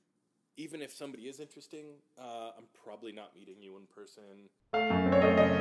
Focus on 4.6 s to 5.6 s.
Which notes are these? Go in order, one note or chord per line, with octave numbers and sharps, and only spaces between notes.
A3 F5
F#2
C4
C#5
A3 D#5
C#3 D#5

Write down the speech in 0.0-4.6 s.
Even if somebody is interesting, uh, I'm probably not meeting you in person.